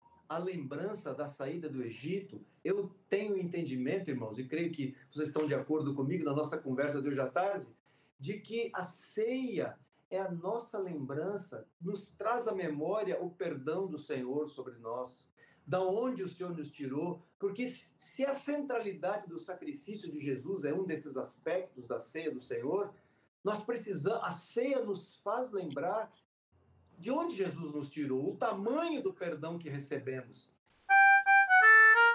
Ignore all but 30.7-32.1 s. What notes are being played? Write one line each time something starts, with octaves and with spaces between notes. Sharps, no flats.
G5
G5
F#5
A4
A#4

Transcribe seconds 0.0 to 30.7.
a lembrança da saída do Egito, eu tenho entendimento, irmãos, e creio que vocês estão de acordo comigo na nossa conversa de hoje à tarde, de que a ceia é a nossa lembrança, nos traz à memória o perdão do Senhor sobre nós, da onde o Senhor nos tirou, porque se a centralidade do sacrifício de Jesus é um desses aspectos da ceia do Senhor, nós precisamos, a ceia nos faz lembrar de onde Jesus nos tirou, o tamanho do perdão que recebemos.